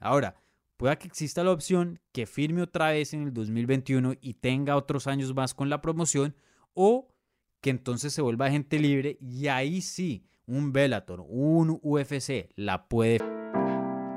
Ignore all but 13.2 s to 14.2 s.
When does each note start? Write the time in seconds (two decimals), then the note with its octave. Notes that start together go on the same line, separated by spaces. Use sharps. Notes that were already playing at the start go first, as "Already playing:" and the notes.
Already playing: A3 E4 A#4
13.53 C3 G3 A#3 E4